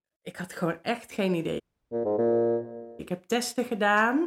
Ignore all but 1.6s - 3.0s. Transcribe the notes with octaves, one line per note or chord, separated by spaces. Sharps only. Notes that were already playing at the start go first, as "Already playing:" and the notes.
A#2
G#2
A#2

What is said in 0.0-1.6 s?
ik had gewoon echt geen idee.